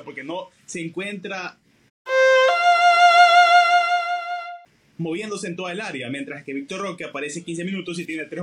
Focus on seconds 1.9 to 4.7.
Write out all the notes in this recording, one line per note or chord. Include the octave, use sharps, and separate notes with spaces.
C5
F5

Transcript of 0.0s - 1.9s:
porque no se encuentra